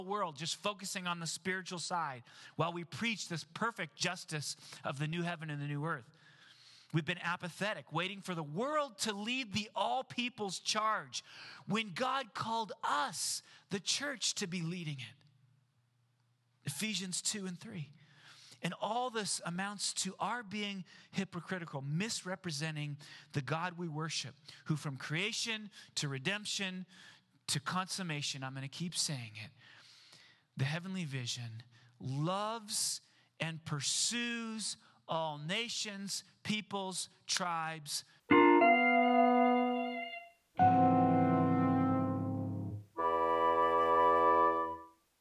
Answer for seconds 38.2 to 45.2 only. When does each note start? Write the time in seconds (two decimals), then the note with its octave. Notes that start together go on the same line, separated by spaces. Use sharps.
38.31 D4 F4 A#4
38.61 B3 F5
40.59 G#2 E3 F3 C4 F#5
42.97 E2 E4 D5 B5